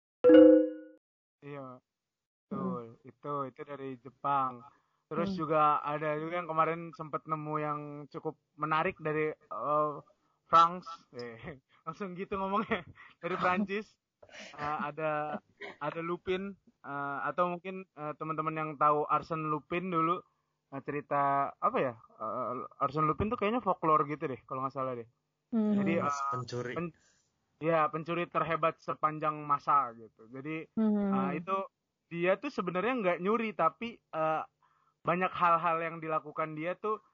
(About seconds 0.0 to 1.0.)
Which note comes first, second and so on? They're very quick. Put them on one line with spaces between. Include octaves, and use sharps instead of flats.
B4 D#4 C5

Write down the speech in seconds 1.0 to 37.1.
iya. Betul. Itu itu dari Jepang. Terus Hmm. juga ada juga yang kemarin sempat nemu yang cukup menarik dari eh, France eh, langsung gitu ngomongnya. Dari Prancis. Eh, ada ada Lupin. Eh, atau mungkin eh, teman-teman yang tahu Arsène Lupin dulu eh, cerita apa ya? Eh, Arsène Lupin tuh kayaknya folklore gitu deh kalau nggak salah deh. Hmm. Jadi eh, Pencuri. pen- ya pencuri terhebat sepanjang masa gitu. Jadi Hmm. uh, itu dia tuh sebenarnya nggak nyuri tapi uh, banyak hal-hal yang dilakukan dia tuh